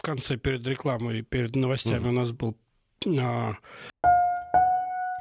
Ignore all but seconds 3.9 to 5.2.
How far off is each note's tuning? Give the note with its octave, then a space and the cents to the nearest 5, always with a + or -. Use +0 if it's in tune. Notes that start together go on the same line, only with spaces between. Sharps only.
F5 +30
F#5 -15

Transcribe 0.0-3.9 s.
конце перед рекламой, перед новостями mm-hmm. у нас был а,